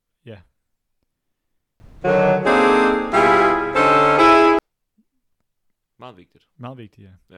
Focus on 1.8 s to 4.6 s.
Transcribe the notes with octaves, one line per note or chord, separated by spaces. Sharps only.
D3 D#3 F#3
A#3 C4 D4 D#4 G#4 A4
B2 G3 E4 F4 G#4
D3 C#4 D#4 A4 C5
E4 G#4